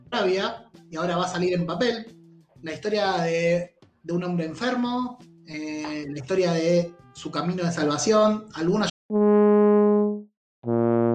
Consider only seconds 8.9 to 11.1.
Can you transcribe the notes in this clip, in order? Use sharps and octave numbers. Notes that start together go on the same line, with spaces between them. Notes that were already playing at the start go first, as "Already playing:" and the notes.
G#3
A#2